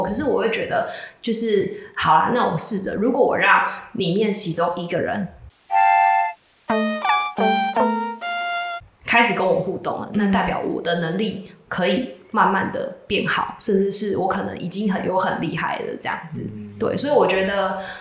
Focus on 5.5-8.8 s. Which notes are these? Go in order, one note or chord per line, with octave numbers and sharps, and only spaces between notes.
F5 G5 A5
A3 D#5
F#5 G#5 D6
G3 A3 G5
A3 B3 A#4
F5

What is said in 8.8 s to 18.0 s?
开始跟我互动了，那代表我的能力可以慢慢的变好，甚至是我可能已经很有很厉害了这样子。对，所以我觉得，